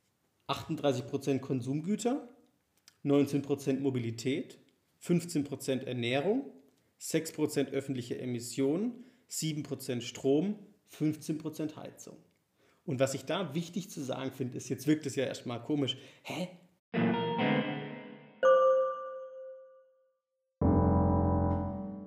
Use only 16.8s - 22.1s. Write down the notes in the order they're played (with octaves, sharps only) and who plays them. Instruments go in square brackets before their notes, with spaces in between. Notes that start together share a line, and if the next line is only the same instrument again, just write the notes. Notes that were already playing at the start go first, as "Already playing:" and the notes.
[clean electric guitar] A#2 E3 F#3 A3 A#3
A#4
D3 G#3 A3 B3 C4
[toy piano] C5 D6
[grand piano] F1 G2